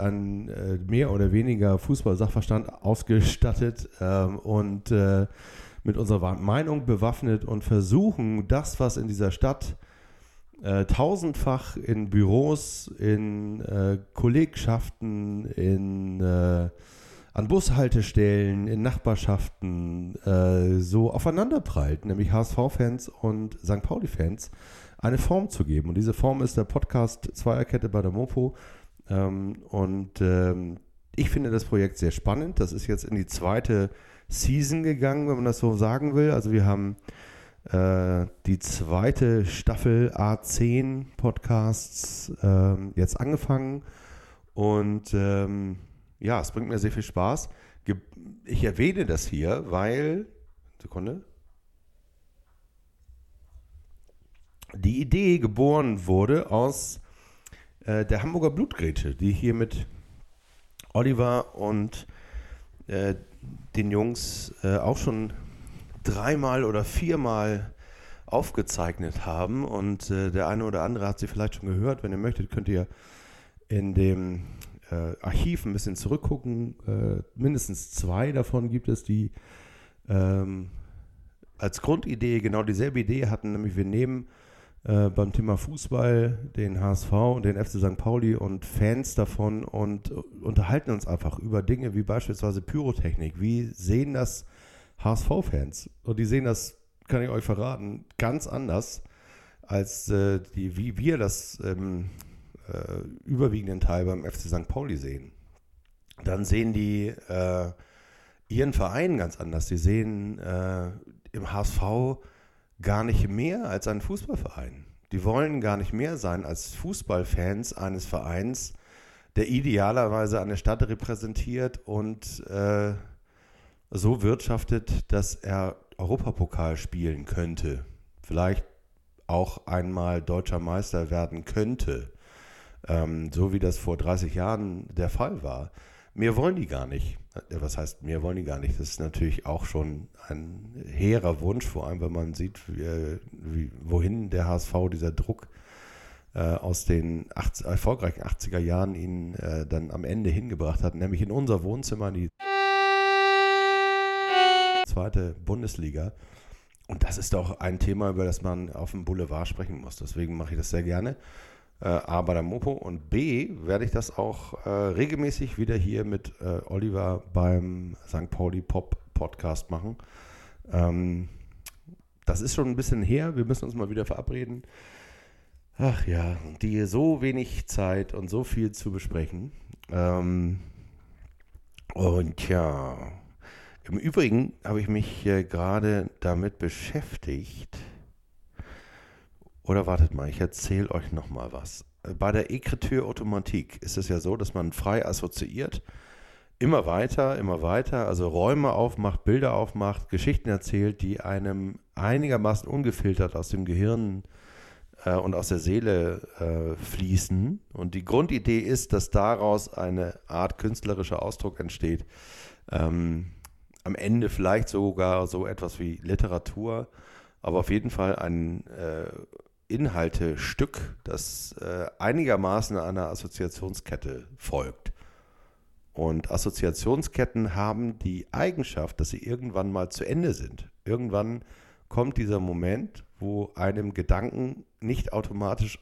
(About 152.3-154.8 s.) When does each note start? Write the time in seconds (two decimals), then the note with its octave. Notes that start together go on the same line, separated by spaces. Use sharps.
152.44 G4
154.29 F#4